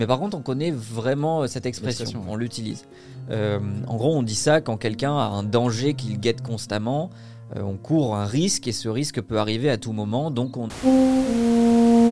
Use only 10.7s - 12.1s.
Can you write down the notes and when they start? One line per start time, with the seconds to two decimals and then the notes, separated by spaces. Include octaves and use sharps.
10.84 C4
11.27 A#3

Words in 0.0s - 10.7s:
Mais par contre, on connaît vraiment euh, cette expression, ouais. on l'utilise. Euh, en gros, on dit ça quand quelqu'un a un danger qu'il guette constamment. Euh, on court un risque et ce risque peut arriver à tout moment, donc on